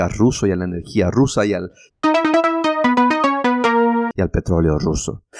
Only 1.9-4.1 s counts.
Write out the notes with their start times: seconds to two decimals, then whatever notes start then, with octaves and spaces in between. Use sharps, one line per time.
2.03 D#4 D#5
2.14 E4 E5
2.25 D#4 D#5
2.34 E4 E5
2.44 E4 E5
2.64 D#4 D#5
2.84 B3 B4
2.97 B3 B4
3.10 D#4 D#5
3.24 C#4 C#5
3.44 B3 B4
3.64 A#3 A#4